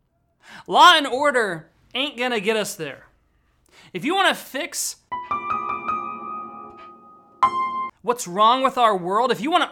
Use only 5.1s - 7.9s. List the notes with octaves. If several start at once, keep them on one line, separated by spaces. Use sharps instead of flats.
B5
D6
D#6
D6
D#6
C6